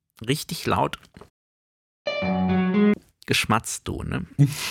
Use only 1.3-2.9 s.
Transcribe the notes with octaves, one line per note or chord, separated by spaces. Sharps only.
D5
F#2
F#3
G#3